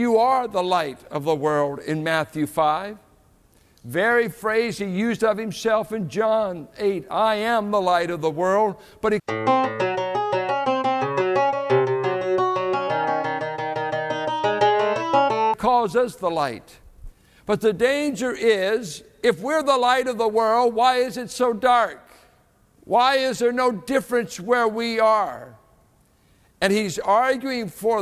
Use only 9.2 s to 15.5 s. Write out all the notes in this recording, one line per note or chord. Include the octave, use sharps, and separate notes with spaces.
A2
C4
A2
F#3
F#3
G#4
F#3
C#4
C4
C4
C#3
F#3
C#4
C#4
C3
C3
F#3
F#4
F#4
F#3
C#4
D#3
C#4
D#3
D#3
D#3
D#3
D#3
D#4
D#4
G#3
G#3
A3
E4
C#4
A3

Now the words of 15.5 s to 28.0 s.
calls us the light. But the danger is if we're the light of the world, why is it so dark? Why is there no difference where we are? And he's arguing for